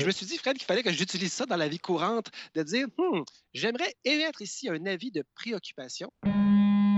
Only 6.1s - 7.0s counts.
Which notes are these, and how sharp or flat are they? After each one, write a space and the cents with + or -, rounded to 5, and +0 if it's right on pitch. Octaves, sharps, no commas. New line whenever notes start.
G#3 -35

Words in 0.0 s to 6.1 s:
Je me suis dit, Fred, qu'il fallait que j'utilise ça dans la vie courante, de dire, Hmm, j'aimerais émettre ici un avis de préoccupation.